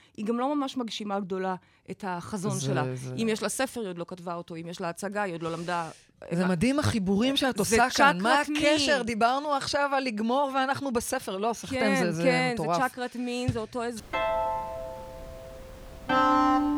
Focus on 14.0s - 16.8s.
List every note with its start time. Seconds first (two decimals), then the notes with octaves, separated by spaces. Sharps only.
14.13 C5 E5 A5
16.09 C4 D4 G5 A5